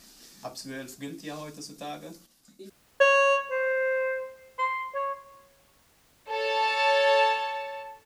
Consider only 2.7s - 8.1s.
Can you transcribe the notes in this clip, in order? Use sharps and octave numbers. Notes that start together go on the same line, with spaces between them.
C#5
C5
C6
C#5
A4 C#5 A5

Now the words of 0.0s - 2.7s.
Ab 12 gilt ja heutzutage. Ich